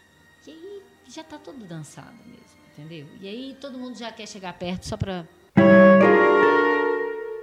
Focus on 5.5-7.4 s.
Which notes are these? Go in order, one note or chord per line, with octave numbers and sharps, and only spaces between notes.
G3 E4 C#5
D4 F4 F#4 G#4 A#4 D5
A4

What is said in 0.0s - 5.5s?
E aí já tá todo dançado mesmo entendeu? E aí todo mundo já quer chegar perto só para